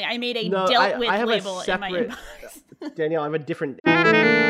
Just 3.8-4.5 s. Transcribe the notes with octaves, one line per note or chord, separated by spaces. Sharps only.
E3 D#4
F4
A3 E4
D#4
A#3 D4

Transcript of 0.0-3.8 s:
I made a No, dealt I- with I have a label in my inbox. Danielle, I have a different.